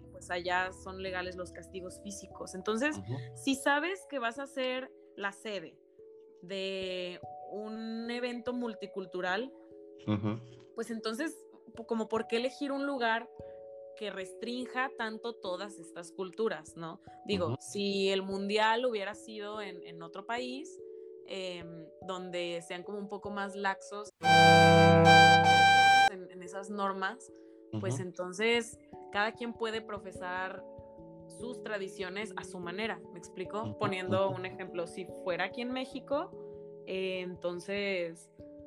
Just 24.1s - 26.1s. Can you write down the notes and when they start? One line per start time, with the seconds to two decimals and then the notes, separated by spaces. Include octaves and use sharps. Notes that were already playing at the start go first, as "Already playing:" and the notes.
24.24 G2 E3 G5
25.06 G5
25.45 G5